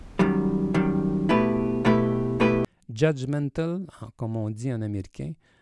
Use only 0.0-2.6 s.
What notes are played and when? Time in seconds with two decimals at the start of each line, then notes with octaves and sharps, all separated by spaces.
0.19 F#2 D#3 G3
0.74 F#2 D#3 G3
1.29 B2 A3 E4 G4 B4
1.85 B2 A3 E4 G4 B4
2.40 B2 A3 E4 G4 B4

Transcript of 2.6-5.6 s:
judgmental, comme on dit en américain.